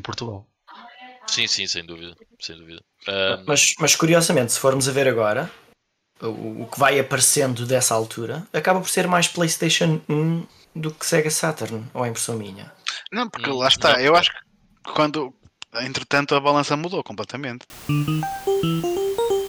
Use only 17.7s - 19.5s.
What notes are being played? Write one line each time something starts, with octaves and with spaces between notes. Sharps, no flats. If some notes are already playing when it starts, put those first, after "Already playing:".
D3
D#3
G5
G4
E3
F4
G4
A#4
G4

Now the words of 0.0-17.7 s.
Portugal. Sim, sim, sem dúvida. Sem dúvida. Um, Mas, mas curiosamente, se formos a ver agora, o, o que vai aparecendo dessa altura acaba por ser mais PlayStation 1 do que Sega Saturn, ou é impressão minha? Não, porque Não, lá está. não. Eu acho que quando. Entretanto, a balança mudou completamente.